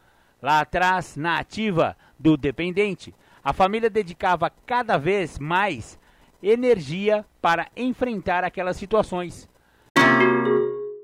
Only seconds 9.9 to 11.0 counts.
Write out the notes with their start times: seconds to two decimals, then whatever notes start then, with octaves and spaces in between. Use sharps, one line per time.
9.96 C3 D#3 A#3 C#4 F4
10.20 F#4
10.45 G#4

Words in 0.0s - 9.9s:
Lá atrás, na ativa do dependente, a família dedicava cada vez mais energia para enfrentar aquelas situações.